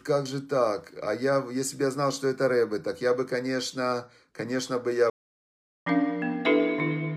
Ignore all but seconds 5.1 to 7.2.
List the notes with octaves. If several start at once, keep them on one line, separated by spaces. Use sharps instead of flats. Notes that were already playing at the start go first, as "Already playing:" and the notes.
F3 C#4 D4 A#4 F5
B3
D4 E4 G4 A4 B4 E5
D#3 E4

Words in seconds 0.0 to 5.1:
как же так? А я, если бы я знал, что это Рэбе, так я бы, конечно, конечно бы я